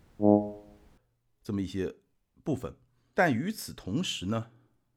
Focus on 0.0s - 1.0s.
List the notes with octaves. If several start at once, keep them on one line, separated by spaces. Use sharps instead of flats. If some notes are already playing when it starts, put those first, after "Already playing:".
G#2